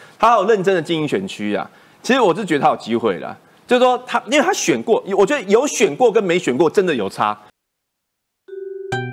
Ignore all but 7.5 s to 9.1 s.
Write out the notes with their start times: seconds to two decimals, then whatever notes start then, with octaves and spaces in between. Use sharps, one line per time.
8.48 F#4 G4
8.92 B2 G5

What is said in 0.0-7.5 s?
他有认真的经营选区啊。其实我是觉得他有机会了，就是说他，因为他选过，我觉得有选过跟没选过真的有差。